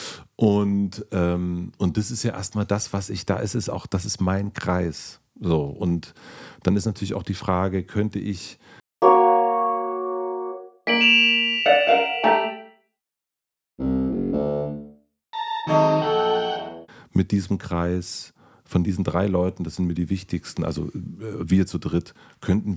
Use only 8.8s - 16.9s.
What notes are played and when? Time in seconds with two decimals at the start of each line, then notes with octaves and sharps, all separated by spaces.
9.02 A#3 F#4 C#5
10.87 A#3 B6 D7 F#7
11.01 E7 F7
11.66 D5 F#5
11.87 A#4 F5 F#5
12.24 A3 G4 A#5
13.79 C2
14.10 F#1
14.33 D2
15.33 A5 A#5
15.67 D#3 F#3 G#3 A3 C4 D#4 D#5
16.02 A#1 A4 F#5 G5
16.50 E2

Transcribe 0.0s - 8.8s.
Und, ähm, und das ist ja erstmal das, was ich da ist, ist auch, das ist mein Kreis. So, und dann ist natürlich auch die Frage, könnte ich